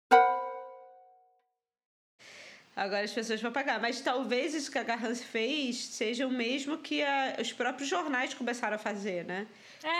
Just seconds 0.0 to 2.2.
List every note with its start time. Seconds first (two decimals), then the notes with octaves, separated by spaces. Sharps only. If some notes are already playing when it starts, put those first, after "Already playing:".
0.11 A#4 C5 F#5 B5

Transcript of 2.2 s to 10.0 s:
Agora as pessoas vão pagar. Mas talvez isso que a Garrance fez seja o mesmo que a, os próprios jornais começaram a fazer, né? É.